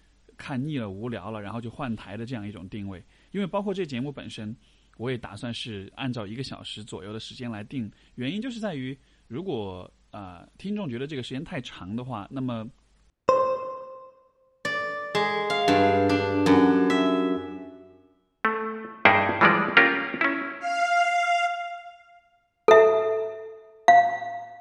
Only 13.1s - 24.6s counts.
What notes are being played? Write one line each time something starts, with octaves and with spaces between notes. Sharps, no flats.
C5
D5
G#3
F5
G2
D4
F#2
E5
A3
G2 A#3 D#4 G#4 E5 G5
E3 F3 G3 G#3 D5
A#3 C#4 F4 G4 A#4
C#4 E4
F5
A4 E5
F5